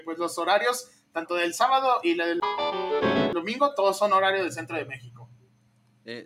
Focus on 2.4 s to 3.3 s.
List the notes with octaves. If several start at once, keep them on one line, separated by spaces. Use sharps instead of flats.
G#4 B5 D6
E2 D5 A5
F#3 G4
D4 A4
G#2 C3 F#3 A3 C#4 C5
D3 F#3 G#3 B3 E5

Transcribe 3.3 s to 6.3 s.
domingo, todos son horarios del centro de México. Eh,